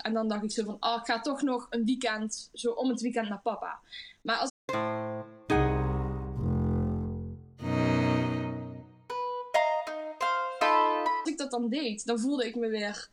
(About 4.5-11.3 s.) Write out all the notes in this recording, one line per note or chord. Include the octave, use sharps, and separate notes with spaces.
A2 C5
C2 D#4 G#4 F#5
F1
F#2 B2 D#4
B4
D#5 F5 A#5
D#4
C5 F5
D#4 F4 A4 B5
B5